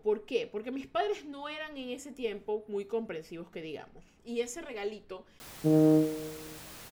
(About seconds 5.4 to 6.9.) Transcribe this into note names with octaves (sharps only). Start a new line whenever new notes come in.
D#3